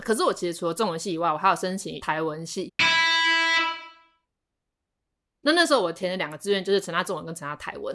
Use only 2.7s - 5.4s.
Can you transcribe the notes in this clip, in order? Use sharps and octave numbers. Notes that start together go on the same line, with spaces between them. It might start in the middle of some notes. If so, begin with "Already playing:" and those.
E4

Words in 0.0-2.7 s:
可是我其实除了中文系以外，我还有申请台文系。